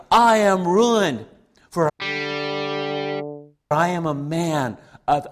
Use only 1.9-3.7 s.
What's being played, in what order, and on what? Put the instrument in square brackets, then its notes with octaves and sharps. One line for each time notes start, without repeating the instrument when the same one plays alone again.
[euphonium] D3 [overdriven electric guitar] G3